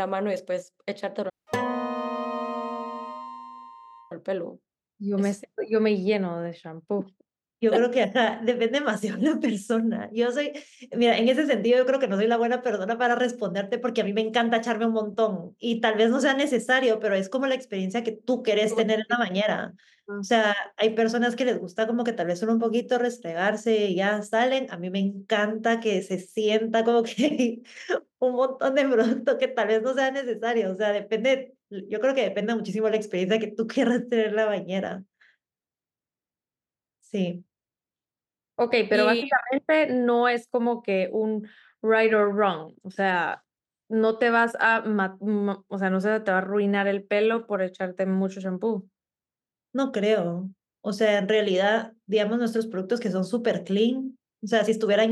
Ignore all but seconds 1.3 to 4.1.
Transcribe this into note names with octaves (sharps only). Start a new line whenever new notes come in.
A#3 B3 D#5 A#5 C6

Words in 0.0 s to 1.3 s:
la mano y después echártelo